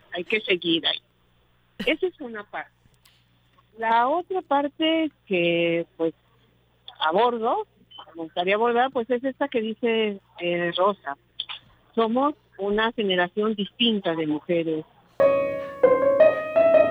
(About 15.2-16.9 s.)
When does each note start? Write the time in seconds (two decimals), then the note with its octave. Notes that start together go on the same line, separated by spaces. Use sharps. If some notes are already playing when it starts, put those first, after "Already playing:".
Already playing: C#5 D#5
15.83 C5
16.02 C#5
16.20 D#5
16.56 E5
16.74 D#5